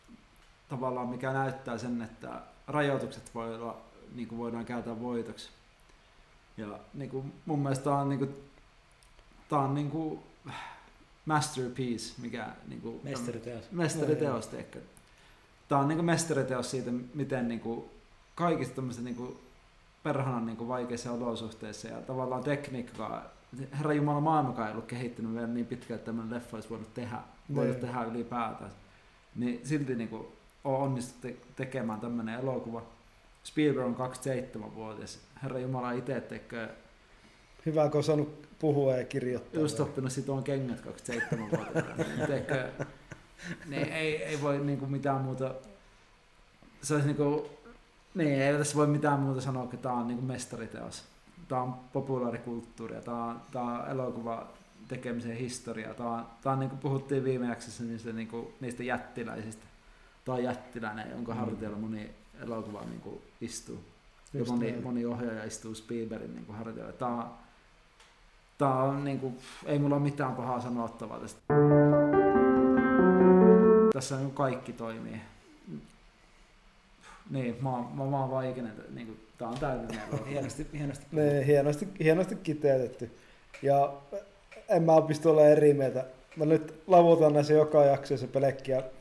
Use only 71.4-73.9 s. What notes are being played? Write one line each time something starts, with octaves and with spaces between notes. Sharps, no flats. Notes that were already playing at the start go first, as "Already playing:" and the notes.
D3
D4
D4
G4
C4
C4
C4
F#3
F#3
A3
A3